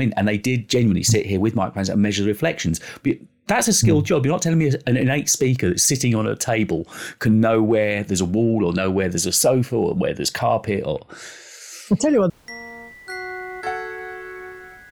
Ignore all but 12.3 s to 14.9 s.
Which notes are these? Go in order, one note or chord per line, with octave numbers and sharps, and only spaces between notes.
A#3 B6
F#4 F#6 B6 C7
F#4 A4 F#5 G#6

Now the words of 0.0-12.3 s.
in, and they did genuinely sit here with microphones and measure the reflections. But that's a skilled Hmm. job. You're not telling me an innate speaker that's sitting on a table can know where there's a wall, or know where there's a sofa, or where there's carpet, or I'll tell you what.